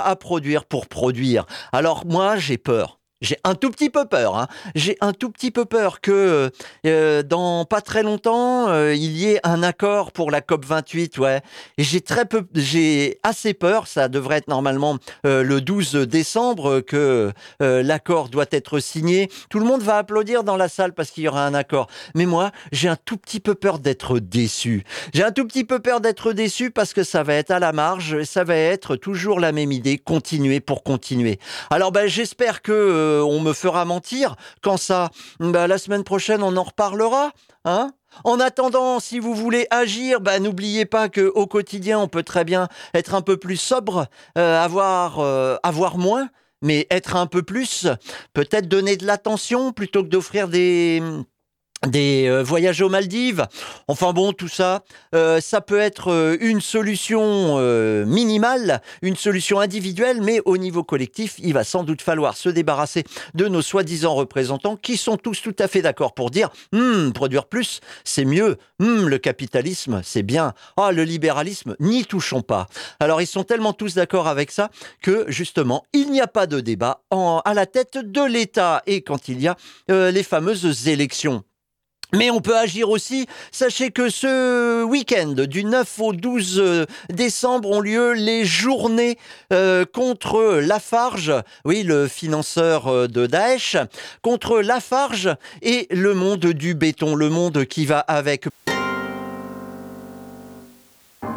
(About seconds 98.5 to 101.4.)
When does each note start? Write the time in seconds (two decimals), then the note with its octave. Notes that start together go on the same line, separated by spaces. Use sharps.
98.67 G1 G3 C4 A#4 C6
101.22 A1 D#2 C6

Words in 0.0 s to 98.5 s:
À produire pour produire. Alors moi j'ai peur. J'ai un tout petit peu peur. Hein. J'ai un tout petit peu peur que euh, dans pas très longtemps euh, il y ait un accord pour la COP 28. Ouais. J'ai très peu, j'ai assez peur. Ça devrait être normalement euh, le 12 décembre que l'accord doit être signé. Tout le monde va applaudir dans la salle parce qu'il y aura un accord. Mais moi, j'ai un tout petit peu peur d'être déçu. J'ai un tout petit peu peur d'être déçu parce que ça va être à la marge. Ça va être toujours la même idée. Continuer pour continuer. Alors ben j'espère que euh, on me fera mentir. Quand ça, bah, la semaine prochaine, on en reparlera. Hein? En attendant, si vous voulez agir, bah, n'oubliez pas que au quotidien, on peut très bien être un peu plus sobre, euh, avoir, euh, avoir moins, mais être un peu plus. Peut-être donner de l'attention plutôt que d'offrir des des euh, voyages aux Maldives. Enfin bon, tout ça, euh, ça peut être euh, une solution minimale, une solution individuelle, mais au niveau collectif, il va sans doute falloir se débarrasser de nos soi-disant représentants qui sont tous tout à fait d'accord pour dire hmm, produire plus, c'est mieux. Hmm, le capitalisme, c'est bien. Ah, le libéralisme, n'y touchons pas. Alors ils sont tellement tous d'accord avec ça que justement, il n'y a pas de débat en, à la tête de l'État et quand il y a les fameuses élections. Mais on peut agir aussi. Sachez que ce week-end, du 9 au 12 euh, décembre, ont lieu les journées euh, contre Lafarge, oui, le financeur euh, de Daesh, contre Lafarge et le monde du béton, le monde qui va avec.